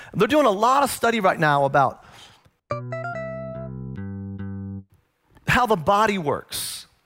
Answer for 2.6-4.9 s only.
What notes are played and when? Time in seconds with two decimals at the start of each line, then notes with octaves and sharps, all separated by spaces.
2.71 B2 D5
2.92 E5
3.04 F5
3.13 C2 E5
3.55 C2
3.97 G2
4.39 G2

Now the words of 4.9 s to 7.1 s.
how the body works,